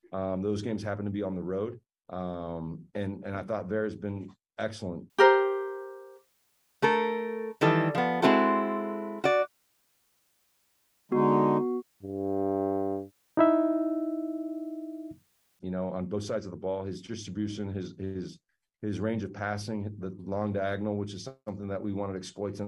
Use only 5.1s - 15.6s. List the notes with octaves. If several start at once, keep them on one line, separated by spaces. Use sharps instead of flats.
G4 A#4 C5
A3 A4 A#4
D#3 E3 G3 A4
F3 B3
G#3 C4 E4 F#4 A4
F#4 D5
D3 G#3 B3 D#4 F#4
G2
D#4 E4 E5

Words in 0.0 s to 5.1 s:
Um, those games happen to be on the road, um, and and I thought Vera's been excellent.